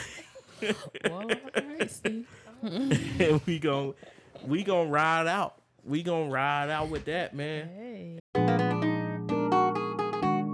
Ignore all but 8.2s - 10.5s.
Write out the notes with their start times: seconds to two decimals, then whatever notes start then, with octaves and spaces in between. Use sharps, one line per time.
8.35 A#2 F3 G#3 B3 D4 G#4
8.48 A#3
8.59 B3
8.70 D4
8.82 D#4
9.29 G#3 B3 D4 D#4 A#4
9.52 F#4
9.75 G#4
9.99 G#4
10.13 G#4
10.22 D#3 G#3 D4 F#4